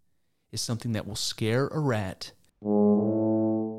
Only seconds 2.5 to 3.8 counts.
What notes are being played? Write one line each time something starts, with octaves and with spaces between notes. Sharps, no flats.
G#2
A2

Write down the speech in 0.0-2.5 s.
is something that will scare a rat